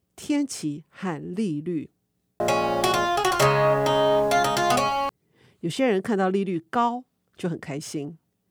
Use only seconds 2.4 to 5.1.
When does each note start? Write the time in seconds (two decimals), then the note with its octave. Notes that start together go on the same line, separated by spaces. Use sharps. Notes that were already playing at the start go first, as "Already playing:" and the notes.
Already playing: A#2 F3 G#3
2.48 C#4
2.84 F#4
2.94 F4
3.17 G#4
3.25 F#4
3.32 F4
3.39 C#3 G#3 D#4
3.86 D#4
4.31 F4
4.44 D#4
4.57 F4
4.70 B3
4.77 C#4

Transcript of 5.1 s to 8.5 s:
有些人看到利率高就很开心，